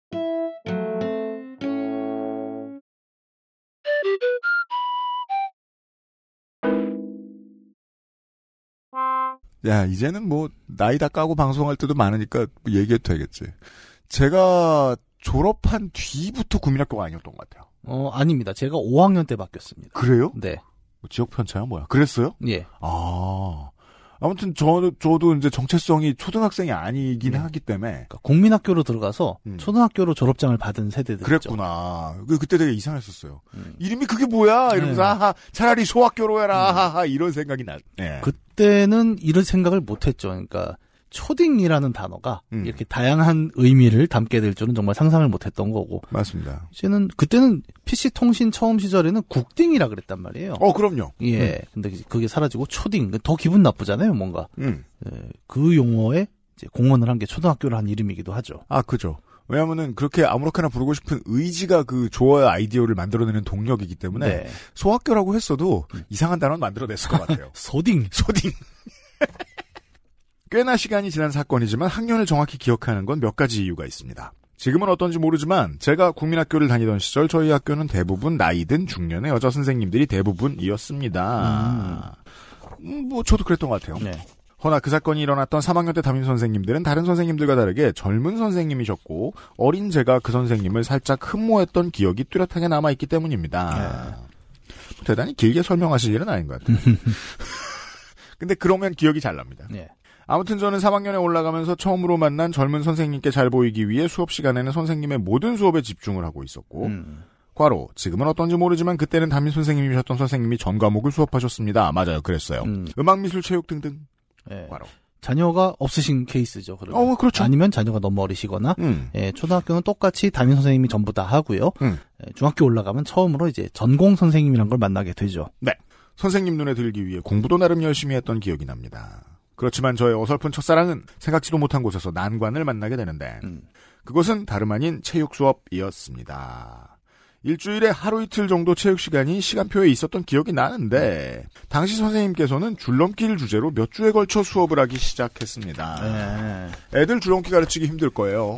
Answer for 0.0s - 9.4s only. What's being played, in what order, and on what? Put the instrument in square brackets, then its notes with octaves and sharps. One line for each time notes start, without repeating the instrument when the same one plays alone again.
[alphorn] E4 [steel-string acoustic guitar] E5
[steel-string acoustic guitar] F3 F#3 [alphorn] A3
[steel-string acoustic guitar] C4
[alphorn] A2 [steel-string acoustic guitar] C#4 C#5
[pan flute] D5
G4
B4
F6
B5
G5
[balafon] G#3 C4 D#4 E4 A#4 B4
[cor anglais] C4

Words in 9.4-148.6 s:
야 이제는 뭐 나이 다 까고 방송할 때도 많으니까 뭐 얘기해도 되겠지. 제가 졸업한 뒤부터 국민학교가 아니었던 것 같아요. 어, 아닙니다. 제가 5학년 때 바뀌었습니다. 그래요? 네. 뭐 지역 편차야 뭐야? 그랬어요? 예. 아 아무튼 저 저도 이제 정체성이 초등학생이 아니긴 네. 하기 때문에 그러니까 국민학교로 들어가서 음. 초등학교로 졸업장을 받은 세대들이죠. 그랬구나. 그 그때 되게 이상했었어요. 음. 이름이 그게 뭐야? 이러면서 네. 아하 차라리 소학교로 해라. 하하 이런 생각이 나. 네. 그때는 이런 생각을 못 했죠. 그러니까 초딩이라는 단어가 음. 이렇게 다양한 의미를 담게 될 줄은 정말 상상을 못 했던 거고. 맞습니다. 이제는 그때는 PC 통신 처음 시절에는 국딩이라 그랬단 말이에요. 어 그럼요. 예. 근데 그게 사라지고 초딩. 더 기분 나쁘잖아요, 뭔가. 음. 예, 그 용어에 이제 공헌을 한 게 초등학교를 한 이름이기도 하죠. 아, 그죠. 왜냐면은 그렇게 아무렇게나 부르고 싶은 의지가 그 좋아요 아이디어를 만들어내는 동력이기 때문에 네. 소학교라고 했어도 이상한 단어는 만들어냈을 것 같아요. 소딩. 소딩. 꽤나 시간이 지난 사건이지만 학년을 정확히 기억하는 건 몇 가지 이유가 있습니다. 지금은 어떤지 모르지만 제가 국민학교를 다니던 시절 저희 학교는 대부분 나이든 중년의 여자 선생님들이 대부분이었습니다. 음, 뭐 저도 그랬던 것 같아요. 네. 허나 그 사건이 일어났던 3학년 때 담임 선생님들은 다른 선생님들과 다르게 젊은 선생님이셨고 어린 제가 그 선생님을 살짝 흠모했던 기억이 뚜렷하게 남아있기 때문입니다. 대단히 길게 설명하실 일은 아닌 것 같아요. 근데 그러면 기억이 잘 납니다. 네. 아무튼 저는 3학년에 올라가면서 처음으로 만난 젊은 선생님께 잘 보이기 위해 수업 시간에는 선생님의 모든 수업에 집중을 하고 있었고 음. 과로 지금은 어떤지 모르지만 그때는 담임 선생님이셨던 선생님이 전 과목을 수업하셨습니다. 맞아요. 그랬어요. 음. 음악, 미술, 체육 등등. 예. 과로. 자녀가 없으신 케이스죠. 그러면. 어, 그렇죠. 아니면 자녀가 너무 어리시거나 음. 예, 초등학교는 똑같이 담임 선생님이 전부 다 하고요. 음. 예, 중학교 올라가면 처음으로 이제 전공 선생님이란 걸 만나게 되죠. 선생님 눈에 들기 위해 공부도 나름 열심히 했던 기억이 납니다. 그렇지만 저의 어설픈 첫사랑은 생각지도 못한 곳에서 난관을 만나게 되는데 음. 그것은 다름 아닌 체육 수업이었습니다. 일주일에 하루 이틀 정도 체육 시간이 시간표에 있었던 기억이 나는데 당시 선생님께서는 줄넘기를 주제로 몇 주에 걸쳐 수업을 하기 시작했습니다. 예. 애들 줄넘기 가르치기 힘들 거예요.